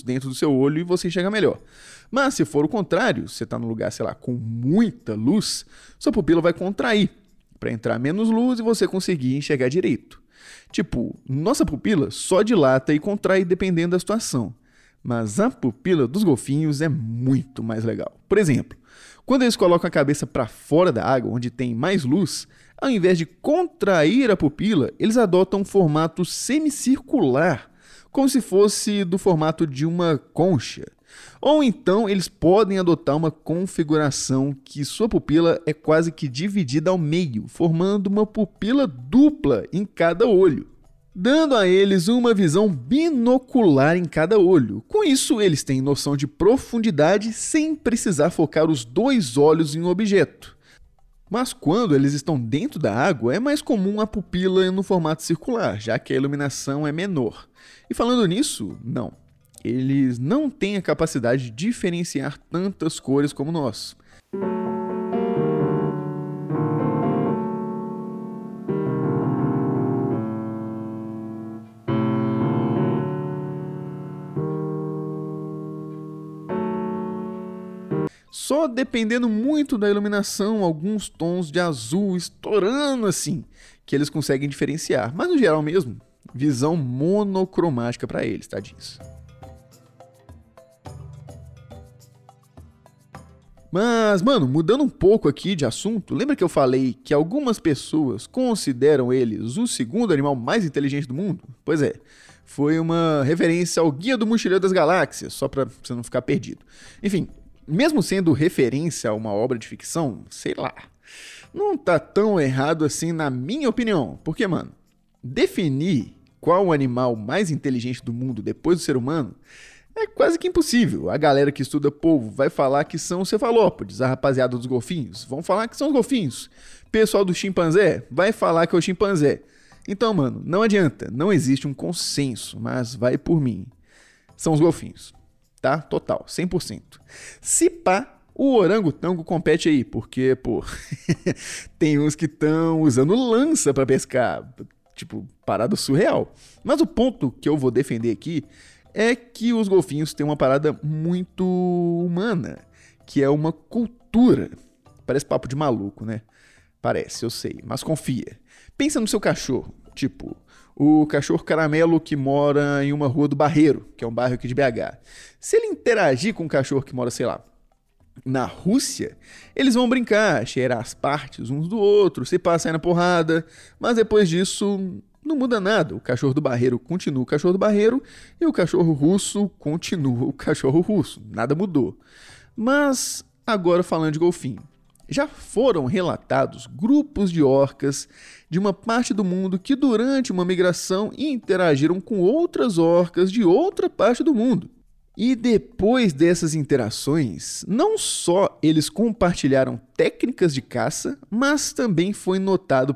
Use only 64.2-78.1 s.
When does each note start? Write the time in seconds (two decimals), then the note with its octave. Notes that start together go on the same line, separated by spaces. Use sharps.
64.33 G3
64.42 F#3 A3
64.65 F#3 A3
64.89 F#3 A3
65.12 G3 A#3
65.36 D#3 G3
65.60 D3 F#3
66.50 D#3
66.54 A#2 D3
66.78 A3 C4
67.02 G3 A#3
67.26 F#3 A3
68.68 D#3 G3
68.86 C3 D#3
69.03 A#2 D3
69.22 C3 D#3
69.39 A#2 D3
69.75 A#2
70.11 A2
71.88 A2 C3
72.41 A#2 D3
72.76 D3 F#3
74.36 D#3 G3
76.49 F#3 A3
77.91 D#3 G3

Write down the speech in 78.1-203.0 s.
Só dependendo muito da iluminação, alguns tons de azul estourando assim, que eles conseguem diferenciar. Mas no geral mesmo, visão monocromática para eles, disso. Mas, mano, mudando um pouco aqui de assunto, lembra que eu falei que algumas pessoas consideram eles o segundo animal mais inteligente do mundo? Pois é, foi uma referência ao Guia do Mochileiro das Galáxias, só pra você não ficar perdido. Enfim, mesmo sendo referência a uma obra de ficção, sei lá, não tá tão errado assim na minha opinião. Porque, mano, definir qual o animal mais inteligente do mundo depois do ser humano é quase que impossível. A galera que estuda povo vai falar que são cefalópodes, a rapaziada dos golfinhos vão falar que são os golfinhos. Pessoal do chimpanzé vai falar que é o chimpanzé. Então, mano, não adianta, não existe um consenso, mas vai por mim. São os golfinhos, tá? Total, 100%. Se pá, o orangotango compete aí, porque, pô, tem uns que estão usando lança para pescar, tipo, parada surreal. Mas o ponto que eu vou defender aqui é que os golfinhos têm uma parada muito humana, que é uma cultura. Parece papo de maluco, né? Parece, eu sei, mas confia. Pensa no seu cachorro, tipo, o cachorro caramelo que mora em uma rua do Barreiro, que é um bairro aqui de BH. Se ele interagir com um cachorro que mora, sei lá, na Rússia, eles vão brincar, cheirar as partes uns do outro, se passar na porrada, mas depois disso não muda nada. O cachorro do barreiro continua o cachorro do barreiro e o cachorro russo continua o cachorro russo. Nada mudou. Mas agora falando de golfinho. Já foram relatados grupos de orcas de uma parte do mundo que durante uma migração interagiram com outras orcas de outra parte do mundo. E depois dessas interações, não só eles compartilharam técnicas de caça, mas também foi notado